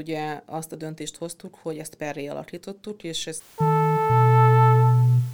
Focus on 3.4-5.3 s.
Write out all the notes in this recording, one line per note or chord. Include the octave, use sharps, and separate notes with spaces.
D#3 A4
B2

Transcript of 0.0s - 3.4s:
ugye azt a döntést hoztuk, hogy ezt perré alakítottuk, és